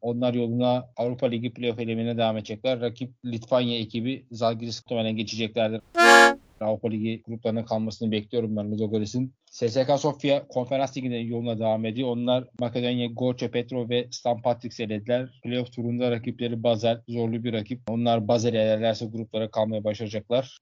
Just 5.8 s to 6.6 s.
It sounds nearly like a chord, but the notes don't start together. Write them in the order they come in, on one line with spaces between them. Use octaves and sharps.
F4 A#3 C#4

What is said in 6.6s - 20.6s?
Avrupa Ligi gruplarına kalmasını bekliyorum ben Ludogorets'in. SSK Sofia konferans liginde yoluna devam ediyor. Onlar Makedonya, Gorce Petro ve Stan Patrick's elediler. Playoff turunda rakipleri Basel. Zorlu bir rakip. Onlar Basel'i elerlerse gruplara kalmaya başaracaklar.